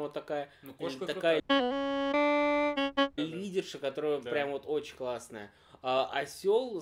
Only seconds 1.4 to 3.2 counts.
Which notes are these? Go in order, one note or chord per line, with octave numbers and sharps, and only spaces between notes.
C#4
B3
C#4
D4
C#4
C#4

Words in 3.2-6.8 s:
крутая, лидерша, которая Да. прям вот очень классная. А, осел